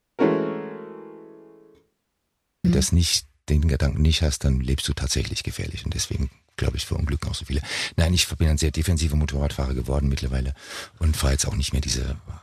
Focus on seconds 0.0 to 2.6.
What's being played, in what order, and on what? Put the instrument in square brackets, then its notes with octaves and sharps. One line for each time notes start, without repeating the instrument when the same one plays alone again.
[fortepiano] E3 G#3 A3 C#4 F#4 A#4